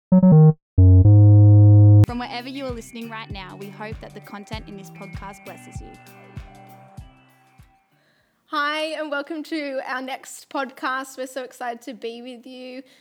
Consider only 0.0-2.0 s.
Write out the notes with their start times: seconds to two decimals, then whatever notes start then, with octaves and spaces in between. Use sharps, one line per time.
0.12 F#3
0.23 F#3
0.32 D#3
0.78 F#2
1.04 G#2